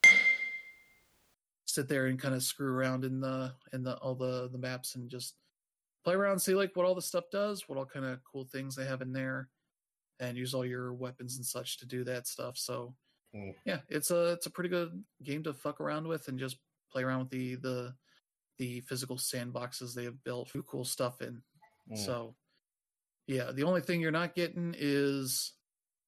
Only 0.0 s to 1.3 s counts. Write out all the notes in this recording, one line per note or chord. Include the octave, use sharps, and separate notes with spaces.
C7